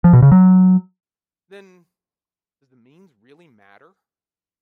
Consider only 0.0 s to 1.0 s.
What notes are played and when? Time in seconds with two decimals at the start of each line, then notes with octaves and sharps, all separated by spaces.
0.04 F3
0.13 B2
0.22 C#3
0.32 F#3